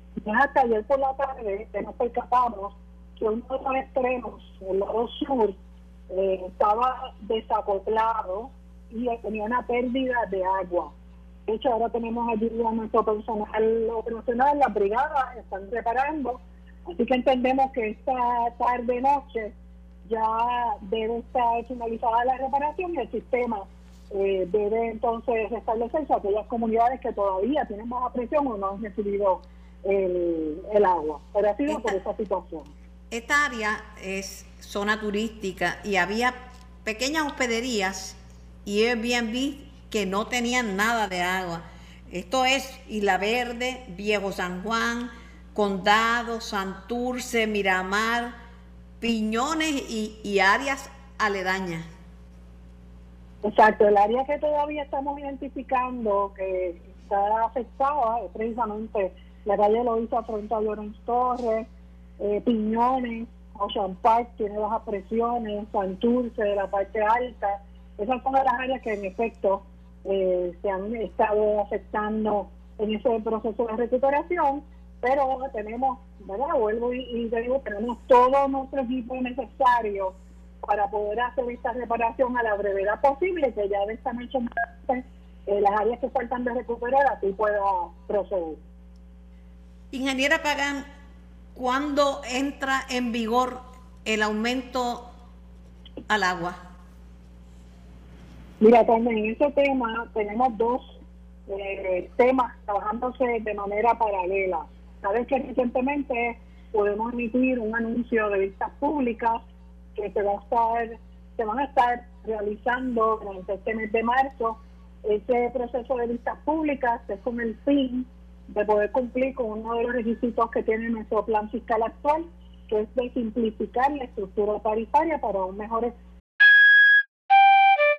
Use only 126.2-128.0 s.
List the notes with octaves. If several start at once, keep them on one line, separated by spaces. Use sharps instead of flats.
G#6
G5
D5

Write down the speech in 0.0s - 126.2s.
Ya hasta ayer por la tarde nos percatamos que uno de los extremos, el lado sur, eh, estaba desacoplado y tenía una pérdida de agua. De hecho, ahora tenemos allí a nuestro personal operacional, la brigada, están preparando. Así que entendemos que esta tarde-noche ya debe estar finalizada la reparación y el sistema eh, debe entonces restablecerse a aquellas comunidades que todavía tienen baja presión o no han recibido el, el agua. Pero ha sido por esa situación. Esta área es zona turística y había pequeñas hospederías y Airbnb que no tenían nada de agua. Esto es Isla Verde, Viejo San Juan, Condado, Santurce, Miramar, Piñones y, áreas aledañas. Exacto, el área que todavía estamos identificando que está afectada es precisamente la calle Loíza frente a Lorenz Torres, eh, Piñones, Ocean Park tiene bajas presiones, Santurce de la parte alta. Esas son las áreas que en efecto eh, se han estado afectando en ese proceso de recuperación, pero tenemos, ¿verdad? Vuelvo y, y digo, tenemos todo nuestro equipo necesario para poder hacer esta reparación a la brevedad posible, que ya esta noche eh, las áreas que faltan de recuperar así pueda proceder. Ingeniera Pagán, ¿cuándo entra en vigor el aumento al agua? Mira, también en ese tema tenemos dos eh, temas trabajándose de manera paralela. Sabes que recientemente podemos emitir un anuncio de vistas públicas que se va a estar, se van a estar realizando durante este mes de marzo. Ese proceso de vistas públicas es con el fin de poder cumplir con uno de los requisitos que tiene nuestro plan fiscal actual, que es de simplificar la estructura tarifaria para un mejor